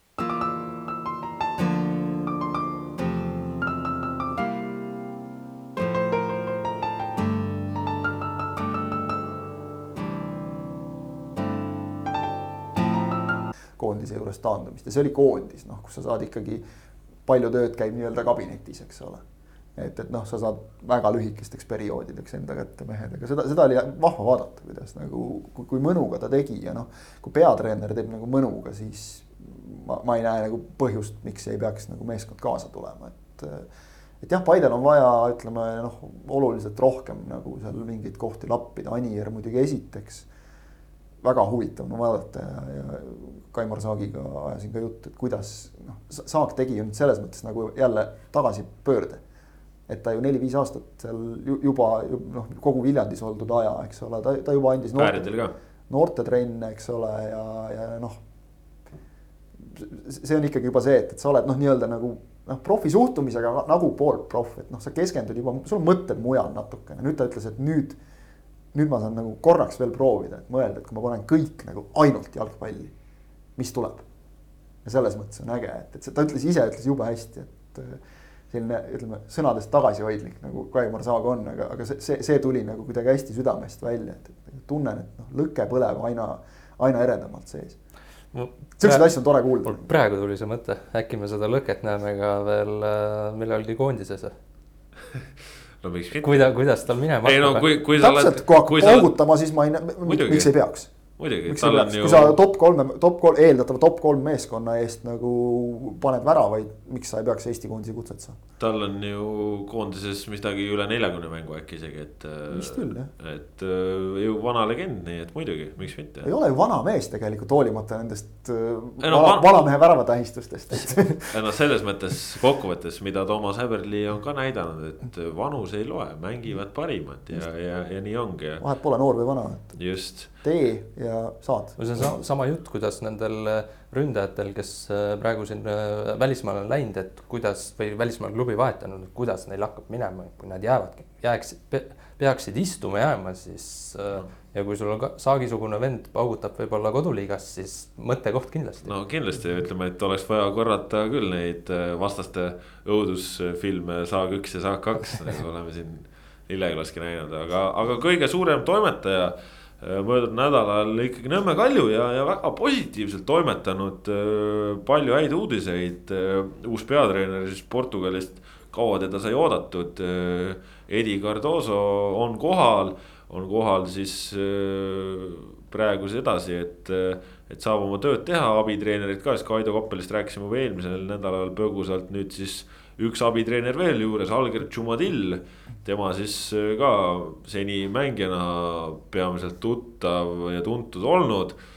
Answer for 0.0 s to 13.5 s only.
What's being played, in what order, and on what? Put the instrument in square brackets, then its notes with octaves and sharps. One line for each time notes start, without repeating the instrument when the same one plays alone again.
[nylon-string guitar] E3 A#3 F4 [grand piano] E6
[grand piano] D6
E6
E6
C6
A#5
A5
[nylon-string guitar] D2 D3 F3 A#3 D4
[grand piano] D6
C6
D6
[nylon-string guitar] E2 C3 F3 A3 C4
[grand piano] F6
E6
E6
E6
D6
[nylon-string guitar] C3 G3 A#3 E4 [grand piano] F5
[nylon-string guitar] A2 F3 A3 [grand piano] C5
[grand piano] C5
A#4
C5
C5
A#5
A5
G5
[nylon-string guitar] G2 D3 A3
[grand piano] A#5
A5
F6
E6
E6
[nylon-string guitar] G2 D3 A3 [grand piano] D6
[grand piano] E6
E6
E6
[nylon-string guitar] D2 C3 E3 G3 D4
G2 D3 A3 C4 E4
[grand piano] G5
A5
G5
[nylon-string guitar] A2 F3 C4 E4 [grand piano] A5
[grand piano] A#5
E6
F6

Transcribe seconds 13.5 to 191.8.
koondise juurest taandumist ja see oli koondis, noh, kus sa saad ikkagi. palju tööd käib nii-öelda kabinetis, eks ole. et, et noh, sa saad väga lühikesteks perioodideks enda kätte mehed, aga seda, seda oli vahva vaadata, kuidas nagu, kui mõnuga ta tegi ja noh. kui peatreener teeb nagu mõnuga, siis ma, ma ei näe nagu põhjust, miks ei peaks nagu meeskond kaasa tulema, et et jah, Paidel on vaja, ütleme noh, oluliselt rohkem nagu seal mingeid kohti lappida, Anier muidugi esiteks väga huvitav on vaadata ja, ja Kaimar Saagiga ajasin ka juttu, et kuidas noh, Saag tegi nüüd selles mõttes nagu jälle tagasipöörde. et ta ju neli-viis aastat seal juba noh, kogu Viljandis oldud aja, eks ole, ta, ta juba andis noorte, noortetrenne, eks ole, ja, ja noh. see on ikkagi juba see, et, et sa oled noh, nii-öelda nagu noh, profi suhtumisega nagu pool proff, et noh, sa keskendud juba, sul on mõtted mujal natukene, nüüd ta ütles, et nüüd nüüd ma saan nagu korraks veel proovida, et mõelda, et kui ma panen kõik nagu ainult jalgpalli, mis tuleb. ja selles mõttes on äge, et, et ta ütles ise, ütles jube hästi, et äh, selline ütleme sõnadest tagasihoidlik nagu Kaimar Saag on, aga, aga see, see, see tuli nagu kuidagi hästi südamest välja, et, et tunnen, et noh, lõke põleb aina, aina eredamalt sees no,. Siukseid asju on tore kuulda. praegu tuli see mõte, äkki me seda lõket näeme ka veel äh, millalgi koondises no miks mitte. kuida-, kuidas tal minema ei no kui, kui sa oled. täpselt, kui hakkab paugutama, siis ma ei, miks ei peaks muidugi, tal on ju. kui sa top kolme, top kolm, eeldatava top kolm meeskonna eest nagu paned väravaid, miks sa ei peaks Eesti koondise kutset saama? tal on ju koondises midagi üle neljakümne mängu äkki isegi, et. vist küll jah. et äh, ju vana legend, nii et muidugi, miks mitte. ei ole ju vana mees tegelikult, hoolimata nendest äh, no, vana, vanamehe väravatähistustest ei no selles mõttes kokkuvõttes, mida Toomas Häberli on ka näidanud, et vanus ei loe, mängivad parimad ja, ja, ja nii ongi. vahet pole noor või vana. just tee ja saad. see on sama, sama jutt, kuidas nendel äh, ründajatel, kes äh, praegu siin äh, välismaale on läinud, et kuidas või välismaal klubi vahetanud, et kuidas neil hakkab minema, kui nad jäävadki, jääksid pe,, peaksid istuma jääma, siis no. ja kui sul on ka saagisugune vend paugutab võib-olla koduliigas, siis mõttekoht kindlasti. no kindlasti ütleme, et oleks vaja korrata küll neid vastaste õudusfilme Saag üks ja Saag kaks nagu oleme siin Lillekülaski näinud, aga, aga kõige suurem toimetaja Äh, möödunud nädalal ikkagi Nõmme Kalju ja, ja väga positiivselt toimetanud. Äh, palju häid uudiseid, äh, uus peatreener siis Portugalist, kaua teda sai oodatud. Edi Cardoso on kohal, on kohal siis praegu siis edasi, et, et saab oma tööd teha, abitreenerid ka, siis Kaido Koppelist rääkisime juba eelmisel nädalal põgusalt, nüüd siis üks abitreener veel juures, Alger Tšumadil. tema siis äh, ka seni mängijana peamiselt tuttav ja tuntud olnud.